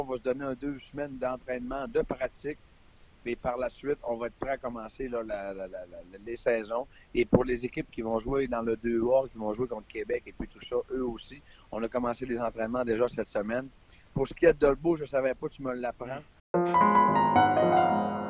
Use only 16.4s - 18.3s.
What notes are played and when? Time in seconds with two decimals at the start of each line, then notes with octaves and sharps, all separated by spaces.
16.54 F3
16.74 B5
16.81 G#3
16.95 B5
17.08 G#1
17.15 A#5
17.35 G#2 F#5
17.57 D#5
17.62 F3
17.72 F#5
17.77 F5
17.91 G#3